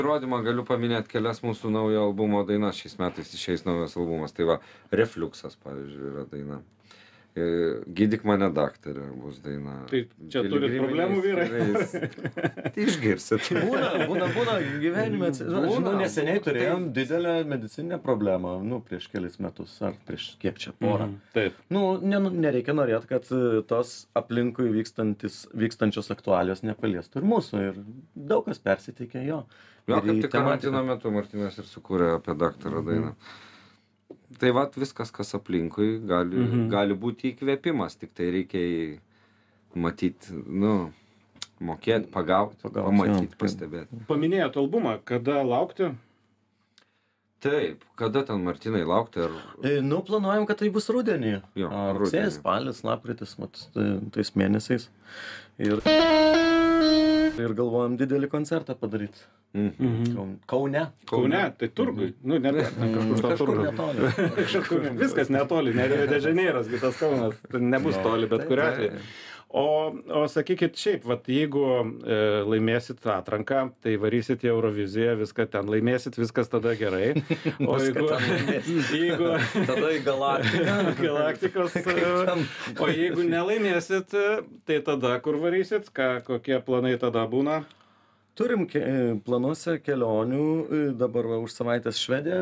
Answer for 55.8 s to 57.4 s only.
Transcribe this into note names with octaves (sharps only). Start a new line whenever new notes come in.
D#4
E4
D#4
E4
D#4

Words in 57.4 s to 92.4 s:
ir galvojam didelį koncertą padaryti. Mhm. Kaune. Kaune, tai turgui. Nu, ne, ne, kažkur to Kažkur turgui. netoli. Kažkur viskas netoli, ne Dežaneiras, kitas Kaunas, tai nebus toli, bet kuriuo atveju. O, o sakykit, šiaip, vat, jeigu e, laimėsit atranką, tai varysit į Euroviziją, viską ten laimėsit, viskas tada gerai. O jeigu, jeigu Tada į galaktiką. galaktikos, e, o jeigu nelaimėsit, e, tai tada kur varysit, ką, kokie planai tada būna? Turim ke planuose kelionių, dabar va, už savaitės Švedija